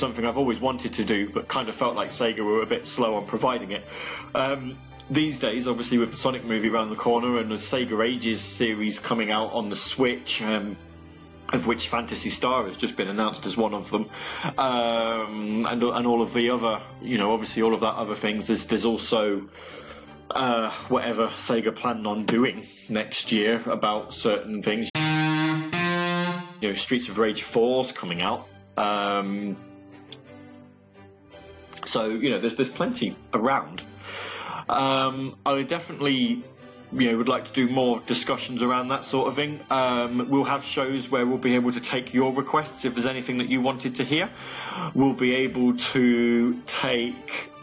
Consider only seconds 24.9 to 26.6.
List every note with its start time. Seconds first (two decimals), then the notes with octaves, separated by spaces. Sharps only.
24.95 D#3
25.73 F3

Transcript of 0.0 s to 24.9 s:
something I've always wanted to do, but kind of felt like Sega were a bit slow on providing it. Um, these days, obviously, with the Sonic movie around the corner and the Sega Ages series coming out on the Switch, um, of which Phantasy Star has just been announced as one of them, um, and and all of the other, you know, obviously all of that other things. There's there's also uh, whatever Sega plan on doing next year about certain things.